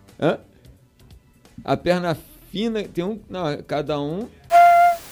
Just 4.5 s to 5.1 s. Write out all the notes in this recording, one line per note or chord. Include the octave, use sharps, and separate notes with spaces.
F5